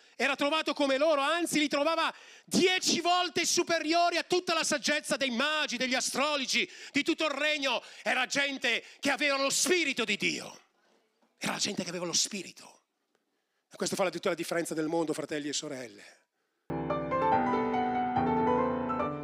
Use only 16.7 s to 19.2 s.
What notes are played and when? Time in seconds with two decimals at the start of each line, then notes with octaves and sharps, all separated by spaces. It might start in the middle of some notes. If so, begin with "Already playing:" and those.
Already playing: D2 C3 E3 D5
16.90 D5 D6
17.11 C5 C6
17.21 A4 A5
17.32 C2 B2 G5
17.46 B5
17.53 A4 A5
17.74 F#5
17.95 F#5
18.16 F#1 E2 B2 G5
18.26 A4 A5
18.37 A4 A5
18.47 B4 B5
18.58 C5 C6
18.89 E6
18.99 D3 D5 D6